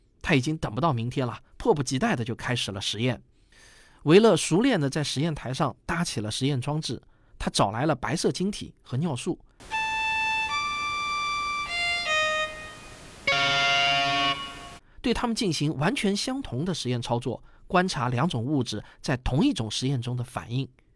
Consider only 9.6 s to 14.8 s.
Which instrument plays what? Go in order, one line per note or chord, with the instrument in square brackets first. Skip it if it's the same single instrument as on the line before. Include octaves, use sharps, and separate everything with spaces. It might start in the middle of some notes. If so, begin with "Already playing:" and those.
[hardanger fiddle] A5
D6
F5
D#5
[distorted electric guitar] C#5 F5